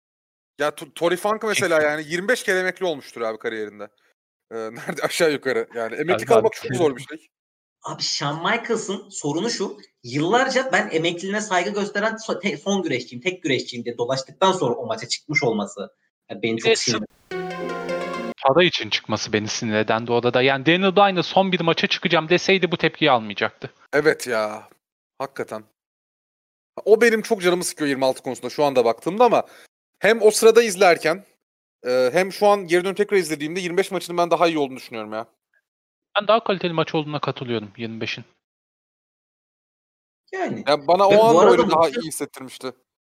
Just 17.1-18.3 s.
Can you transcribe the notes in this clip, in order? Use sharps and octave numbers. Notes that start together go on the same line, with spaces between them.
F3 F#4
C5
C4 F4 G#4
A#4
F#3 C5
C#5
A#3 C5